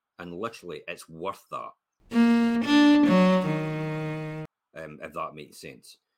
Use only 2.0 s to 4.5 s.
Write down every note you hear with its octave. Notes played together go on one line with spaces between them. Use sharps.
A#3
D4
F#3
D#3